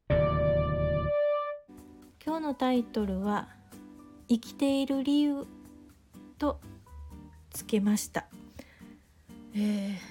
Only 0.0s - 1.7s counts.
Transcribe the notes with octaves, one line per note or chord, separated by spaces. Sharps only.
D1 D#2 C3 D5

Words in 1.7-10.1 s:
今日のタイトルは生きている理由とつけました、えー、